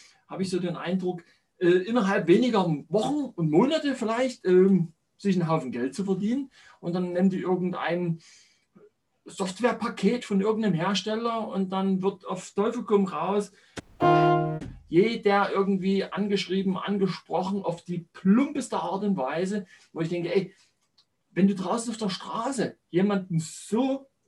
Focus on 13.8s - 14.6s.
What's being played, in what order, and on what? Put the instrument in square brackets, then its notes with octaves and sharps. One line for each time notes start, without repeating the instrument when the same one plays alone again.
[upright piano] D#3 [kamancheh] F4